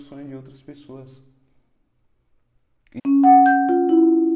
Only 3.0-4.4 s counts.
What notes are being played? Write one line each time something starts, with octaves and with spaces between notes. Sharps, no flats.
C#4
F#5
G6
F4
E4